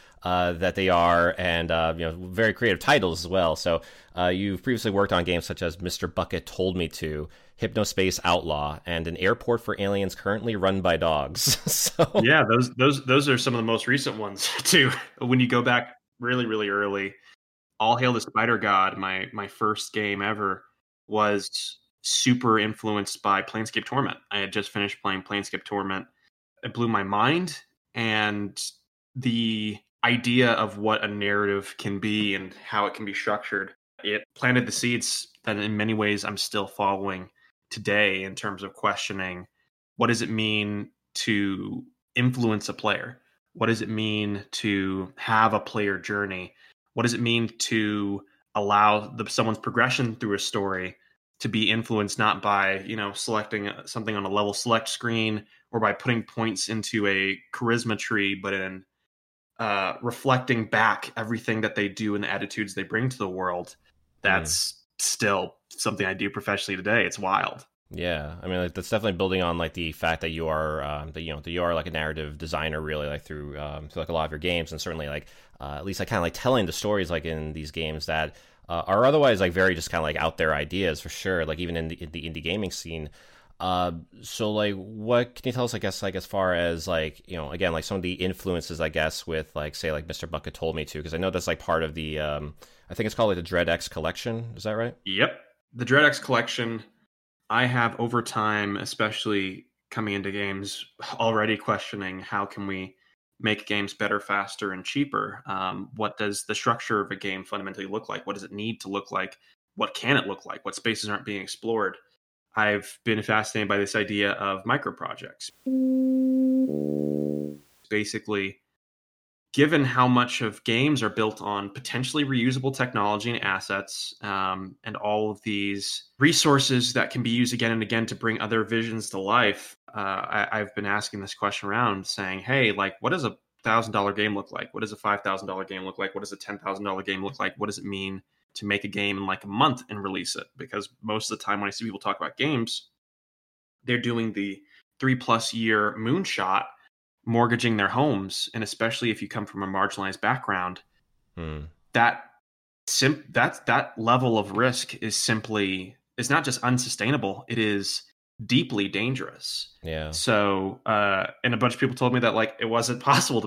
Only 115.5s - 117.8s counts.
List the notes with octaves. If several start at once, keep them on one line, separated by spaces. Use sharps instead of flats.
C4
D2